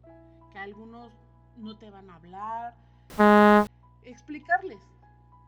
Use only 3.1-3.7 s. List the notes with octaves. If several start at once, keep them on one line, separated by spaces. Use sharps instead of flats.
G#3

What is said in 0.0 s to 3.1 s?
que algunos no te van a hablar,